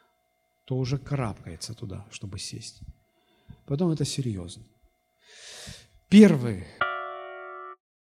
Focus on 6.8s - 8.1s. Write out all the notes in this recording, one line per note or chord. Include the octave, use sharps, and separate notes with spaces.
F#4 D5 E5 F5